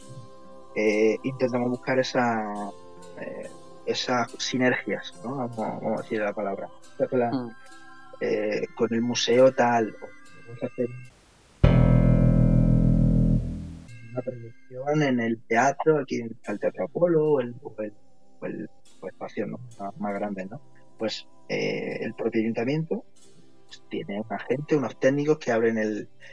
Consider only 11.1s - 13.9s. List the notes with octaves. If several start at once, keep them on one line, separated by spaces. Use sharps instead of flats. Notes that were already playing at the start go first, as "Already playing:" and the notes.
E1 C3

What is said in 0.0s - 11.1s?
eh, intentamos buscar esa, eh, esas sinergias, ¿no? Vamos, vamos, a decir la palabra. con el museo tal, vamos hacer